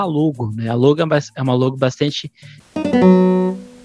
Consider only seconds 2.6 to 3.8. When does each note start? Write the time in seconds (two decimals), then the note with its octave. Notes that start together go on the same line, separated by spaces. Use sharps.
2.76 D#4
2.84 D4
2.93 B3
3.01 F#3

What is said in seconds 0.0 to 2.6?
logo. Né? A logo é, é uma logo bastante